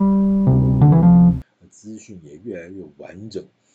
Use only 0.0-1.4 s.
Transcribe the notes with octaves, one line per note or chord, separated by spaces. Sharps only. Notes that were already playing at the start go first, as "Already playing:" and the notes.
Already playing: G3
D2 C3
D3
E3
F3